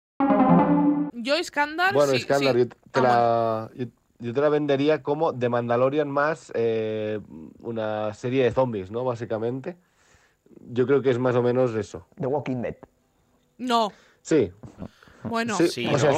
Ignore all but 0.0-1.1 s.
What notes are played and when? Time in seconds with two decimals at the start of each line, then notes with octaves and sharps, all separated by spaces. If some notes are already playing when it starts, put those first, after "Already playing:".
0.20 C#4
0.30 G#3
0.39 C4
0.49 F3
0.59 D4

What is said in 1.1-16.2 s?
Yo, Iskandar. Bueno, sí, Iskandar, sí. yo, te Ah, la, yo, yo te la vendería como The Mandalorian más eh, una serie de zombies, ¿no? Básicamente. Yo creo que es más o menos eso. The Walking Dead. No, Sí, bueno. sí, Sí, o sea, ¿no?